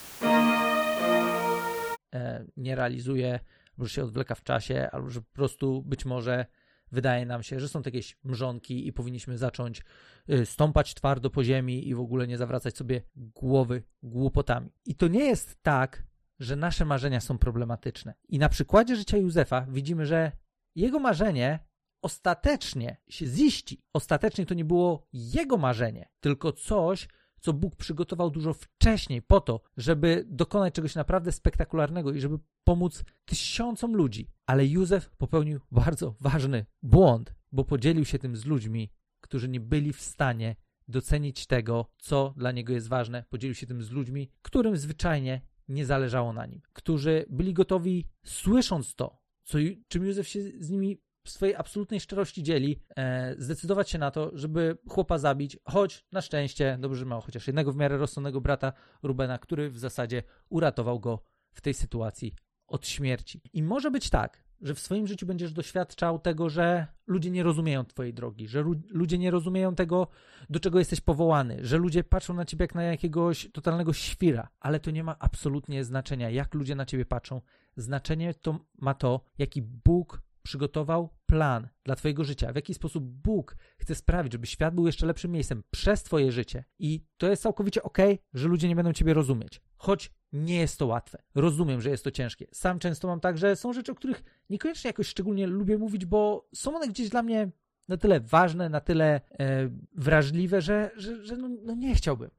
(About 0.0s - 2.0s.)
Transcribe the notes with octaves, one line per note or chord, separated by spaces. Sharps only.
D#3 A#3 D#5
F3 A#3 D#5
A#4